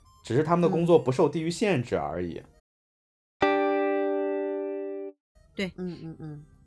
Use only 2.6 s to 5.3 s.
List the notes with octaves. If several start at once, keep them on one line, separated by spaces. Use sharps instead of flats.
D4 G4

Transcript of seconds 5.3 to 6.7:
对，嗯嗯嗯，